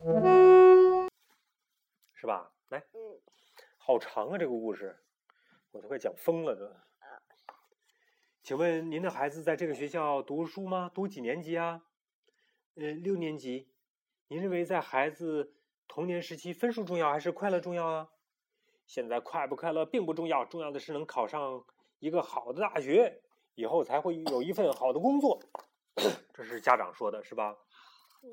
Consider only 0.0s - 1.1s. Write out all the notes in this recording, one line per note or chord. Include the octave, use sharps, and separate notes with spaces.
E3
A3
F#4